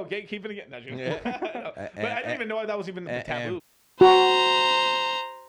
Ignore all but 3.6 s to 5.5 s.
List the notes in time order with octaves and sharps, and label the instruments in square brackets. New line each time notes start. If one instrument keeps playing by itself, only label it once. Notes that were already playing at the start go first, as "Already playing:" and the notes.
[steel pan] F#4 [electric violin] C5 A#5